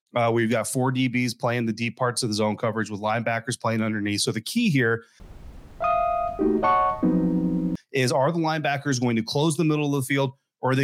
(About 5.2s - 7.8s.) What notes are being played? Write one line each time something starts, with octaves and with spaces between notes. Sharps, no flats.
E5 F5 D#6
A3 A#3 D#4 F#4 G4
C#5 D#5 F#5 A5 C#6
F3 F#3 B3 C4 D#4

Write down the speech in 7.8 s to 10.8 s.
is: are the linebackers going to close the middle of the field, or are they